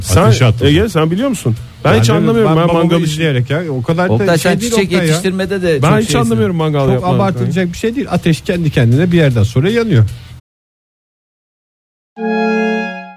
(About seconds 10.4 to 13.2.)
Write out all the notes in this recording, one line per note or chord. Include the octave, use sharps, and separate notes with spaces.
F#3 A3 F5 G#5